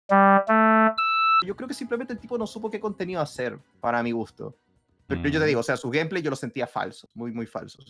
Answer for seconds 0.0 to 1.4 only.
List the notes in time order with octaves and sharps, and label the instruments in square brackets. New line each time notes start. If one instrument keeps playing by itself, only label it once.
[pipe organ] G3
A3
E6